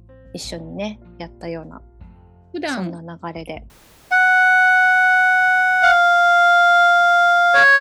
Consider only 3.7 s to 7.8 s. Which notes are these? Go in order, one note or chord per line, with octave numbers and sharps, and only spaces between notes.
F#5
F5
C#5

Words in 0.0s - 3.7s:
一緒にねやったような普そん段な流れで。